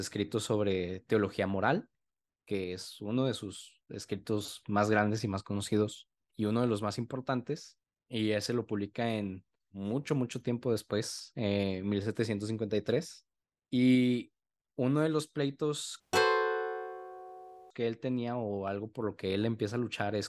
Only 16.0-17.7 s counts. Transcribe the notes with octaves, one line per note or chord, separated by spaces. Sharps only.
F#4 A4 B4 C5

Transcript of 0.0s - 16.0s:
escritos sobre teología moral, que es uno de sus escritos más grandes y más conocidos y uno de los más importantes. Y ese lo publica en mucho, mucho tiempo después, en 1753. Y uno de los pleitos